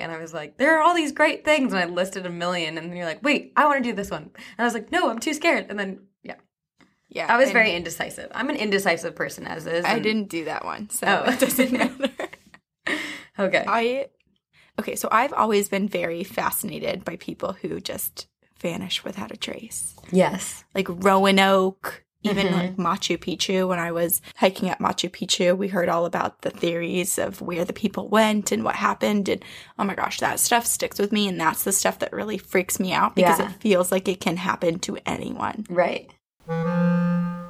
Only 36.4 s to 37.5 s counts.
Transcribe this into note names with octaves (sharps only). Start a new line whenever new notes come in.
E3
F3